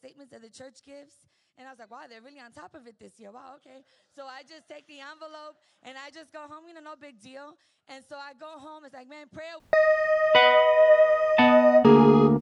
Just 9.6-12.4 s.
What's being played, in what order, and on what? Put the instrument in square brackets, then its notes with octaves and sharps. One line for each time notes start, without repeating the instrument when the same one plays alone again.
[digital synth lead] D#5
[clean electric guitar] B4 F#5
B3 F#5 A5
[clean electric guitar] D2 A#3 [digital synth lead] G#4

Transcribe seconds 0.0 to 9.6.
statements that the church gives. And I was like, wow, they're really on top of it this year. Wow, okay. So I just take the envelope and I just go home. You know, no big deal. And so I go home. It's like, man, prayer